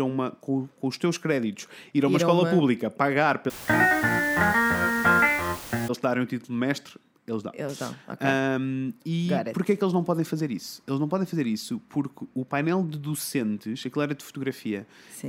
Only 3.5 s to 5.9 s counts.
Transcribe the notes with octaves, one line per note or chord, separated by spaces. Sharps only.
A#2 F3 D#4
F#4
D#4
A#2 F3 D4
F2 F3 G#3
A#3
F2 F3
F2 F3 A#3
D4
F2 F3
A#2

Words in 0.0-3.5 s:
uma, com, com os teus créditos, ir a uma Ir escola uma- pública, pagar para